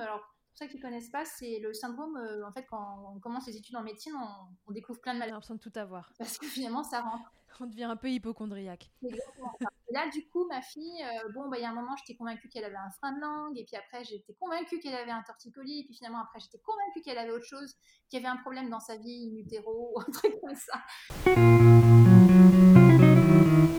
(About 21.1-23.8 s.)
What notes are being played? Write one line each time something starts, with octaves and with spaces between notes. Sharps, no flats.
F#4
A#2 F4
A#2
A#2
F#3
F#3
F#3
C3 F4
E4
F#3 D#4
E4
D#3
D#3